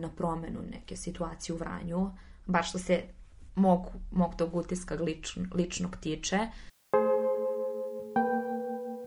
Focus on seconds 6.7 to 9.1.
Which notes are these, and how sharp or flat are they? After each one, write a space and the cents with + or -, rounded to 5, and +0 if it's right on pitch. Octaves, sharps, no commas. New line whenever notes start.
A3 +10 G#4 +35 C5 +0
A#3 -20 B4 +0 G5 +0